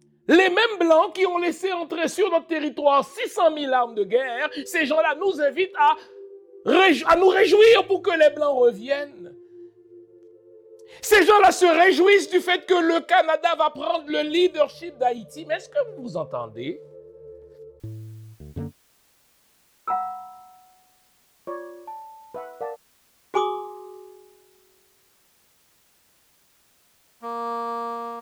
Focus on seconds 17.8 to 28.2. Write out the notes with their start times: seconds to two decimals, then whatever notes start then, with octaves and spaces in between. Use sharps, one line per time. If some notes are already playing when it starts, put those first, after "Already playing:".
17.83 A2
18.40 D2
18.56 F#2 D3 G#3 A#3
19.88 F5 F#5 A#5 B5 E6
21.47 F4 C#5 D5
21.87 A5
22.34 B4 E5 F#5
22.61 A#4 D5 F5 F#5 A5
23.34 F#4 G#4 G#5 C6 D6 D#6
27.22 A#3